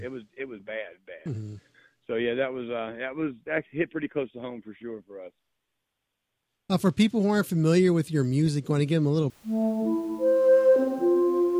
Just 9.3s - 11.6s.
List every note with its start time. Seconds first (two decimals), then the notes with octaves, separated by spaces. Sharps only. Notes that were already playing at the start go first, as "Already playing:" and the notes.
9.45 A3
9.84 E4
10.20 C5
10.78 C4
10.99 F4